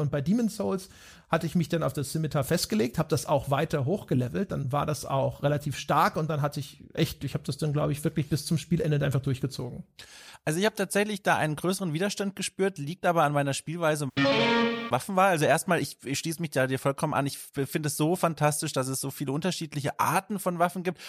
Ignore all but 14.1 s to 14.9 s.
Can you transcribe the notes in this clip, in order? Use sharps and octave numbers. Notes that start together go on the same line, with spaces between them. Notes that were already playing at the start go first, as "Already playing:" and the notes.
C#3
C#4
A3
A#3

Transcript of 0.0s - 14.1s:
Und bei Demon's Souls hatte ich mich dann auf das Scimitar festgelegt, habe das auch weiter hochgelevelt, dann war das auch relativ stark und dann hatte ich echt, ich habe das dann, glaube ich, wirklich bis zum Spielende einfach durchgezogen. Also ich habe tatsächlich da einen größeren Widerstand gespürt, liegt aber an meiner Spielweise und